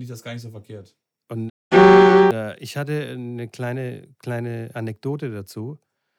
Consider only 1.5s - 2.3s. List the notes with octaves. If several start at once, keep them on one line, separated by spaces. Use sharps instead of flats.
F#3 G4